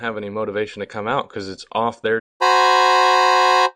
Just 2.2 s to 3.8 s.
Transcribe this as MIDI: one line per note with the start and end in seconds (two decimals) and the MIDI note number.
2.41 3.65 66
2.41 3.65 72
2.41 3.65 80
2.41 3.65 82
2.41 3.65 83